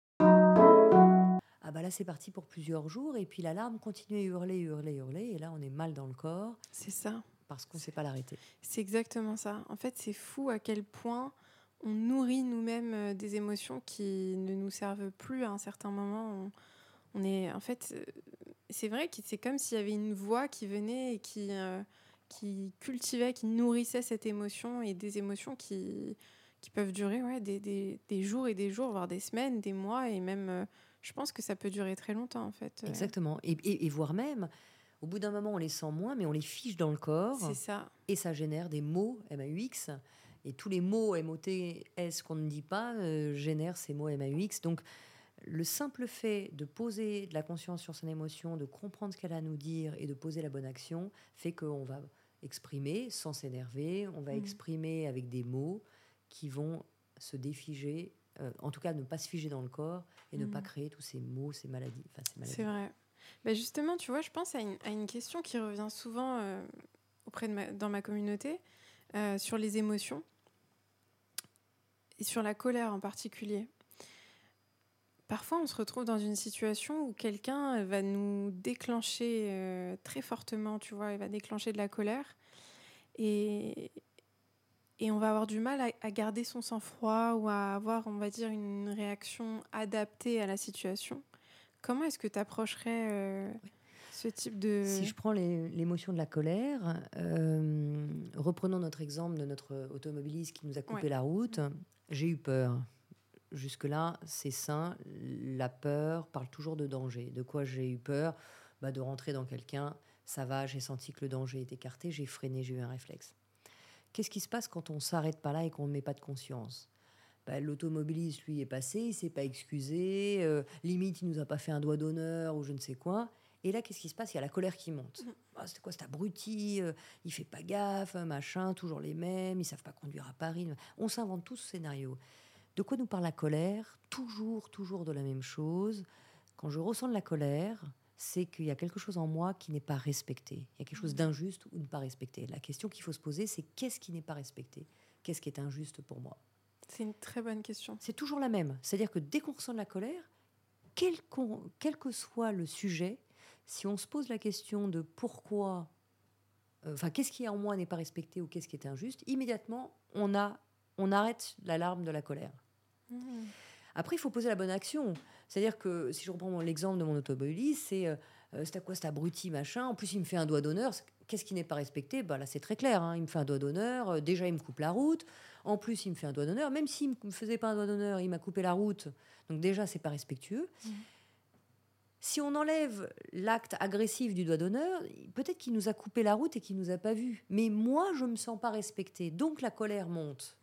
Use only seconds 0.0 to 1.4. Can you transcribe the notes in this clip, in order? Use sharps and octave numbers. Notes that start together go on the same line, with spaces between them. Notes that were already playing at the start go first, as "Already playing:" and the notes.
F#3 D#4
A3 C#4 E4 G#4 D#5
F#3 F#4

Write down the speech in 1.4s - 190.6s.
ah bah là c'est parti pour plusieurs jours et puis l'alarme continue à hurler, hurler, hurler et là on est mal dans le corps. C'est ça. Parce qu'on ne sait pas l'arrêter. C'est exactement ça. En fait c'est fou à quel point on nourrit nous-mêmes euh, des émotions qui ne nous servent plus à un certain moment. On, est en fait euh, c'est vrai que c'est comme s'il y avait une voix qui venait et qui euh, qui cultivait, qui nourrissait cette émotion et des émotions qui qui peuvent durer ouais, des, des, des, jours et des jours, voire des semaines, des mois et même je pense que ça peut durer très longtemps en fait. Exactement. Et, et, voire même, au bout d'un moment, on les sent moins, mais on les fiche dans le corps. C'est ça. Et ça génère des mots MAUX. Et tous les mots MOTS qu'on ne dit pas euh, génèrent ces mots MAUX. Donc, le simple fait de poser de la conscience sur son émotion, de comprendre ce qu'elle a à nous dire et de poser la bonne action fait qu'on va exprimer sans s'énerver, on va mmh. exprimer avec des mots qui vont se défiger euh, en tout cas ne pas se figer dans le corps et ne pas mm. créer tous ces maux, ces maladies. C'est vrai. Bah, justement, tu vois, je pense à une, question qui revient souvent euh, auprès de dans ma communauté euh, sur les émotions et sur la colère en particulier. Parfois, on se retrouve dans une situation où quelqu'un va nous déclencher très fortement, tu vois, il va déclencher de la colère. Et, et on va avoir du mal à, garder son sang-froid ou à avoir, on va dire, une réaction adaptée à la situation. Comment est-ce que tu approcherais euh, ce type de... Si je prends l'émotion de la colère, euh, reprenons notre exemple de notre automobiliste qui nous a coupé la route, j'ai eu peur. Jusque-là, c'est sain. La peur parle toujours de danger. De quoi j'ai eu peur? Bah, De rentrer dans quelqu'un. Ça va, j'ai senti que le danger est écarté, j'ai freiné, j'ai eu un réflexe. Qu'est-ce qui se passe quand on s'arrête pas là et qu'on ne met pas de conscience? Bah, L'automobiliste, lui, est passé, il s'est pas excusé, euh, limite, il nous a pas fait un doigt d'honneur ou je ne sais quoi. Et là, qu'est-ce qui se passe? Il y a la colère qui monte. Mm. Ah, c'est quoi cet abruti? Euh, Il fait pas gaffe, machin, toujours les mêmes, ils savent pas conduire à Paris. On s'invente tous ce scénario. De quoi nous parle la colère? Toujours, toujours de la même chose. Quand je ressens de la colère, c'est qu'il y a quelque chose en moi qui n'est pas respecté. Il y a quelque chose d'injuste ou de pas respecté. La question qu'il faut se poser, c'est qu'est-ce qui n'est pas respecté? Qu'est-ce qui est injuste pour moi? C'est une très bonne question. C'est toujours la même. C'est-à-dire que dès qu'on ressent de la colère, quel, quel, que soit le sujet, si on se pose la question de pourquoi, euh, enfin, qu'est-ce qui en moi n'est pas respecté ou qu'est-ce qui est injuste, immédiatement, on, a, on arrête l'alarme de la colère. Mmh. Après, il faut poser la bonne action. C'est-à-dire que si je reprends l'exemple de mon automobiliste, c'est euh, euh, c'est à quoi cet abruti machin. En plus, il me fait un doigt d'honneur. Qu'est-ce qui n'est pas respecté? Bah, Là, c'est très clair. Hein. Il me fait un doigt d'honneur. Euh, déjà, il me coupe la route. En plus, il me fait un doigt d'honneur. Même s'il ne me faisait pas un doigt d'honneur, il m'a coupé la route. Donc, déjà, c'est pas respectueux. Mmh. Si on enlève l'acte agressif du doigt d'honneur, peut-être qu'il nous a coupé la route et qu'il nous a pas vu. Mais moi, je me sens pas respectée. Donc, la colère monte.